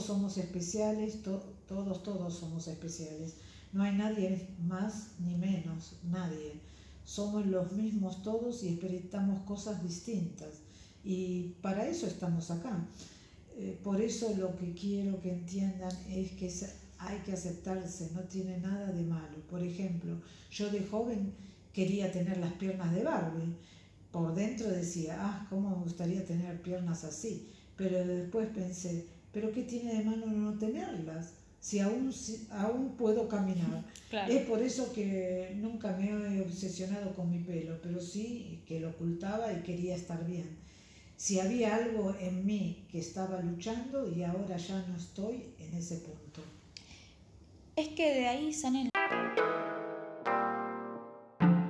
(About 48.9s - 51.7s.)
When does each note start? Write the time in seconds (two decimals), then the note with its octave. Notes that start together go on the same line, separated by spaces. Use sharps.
48.95 E4 G4
49.10 A#1 G#4
49.37 D#3 E3 G#3 A4 B4
50.26 A#2 G3 C4
51.40 D3 F3 C4 D4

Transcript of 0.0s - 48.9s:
somos especiales, todos, todos somos especiales. No hay nadie más ni menos, nadie. Somos los mismos todos y experimentamos cosas distintas. Y para eso estamos acá. Eh, por eso lo que quiero que entiendan es que hay que aceptarse, no tiene nada de malo. Por ejemplo, yo de joven quería tener las piernas de Barbie. Por dentro decía, ah, ¿cómo me gustaría tener piernas así? Pero después pensé, pero ¿qué tiene de malo no tenerlas? Si aún, aún puedo caminar. Es por eso que nunca me he obsesionado con mi pelo, pero sí que lo ocultaba y quería estar bien. Si había algo en mí que estaba luchando y ahora ya no estoy en ese punto. es que de ahí salen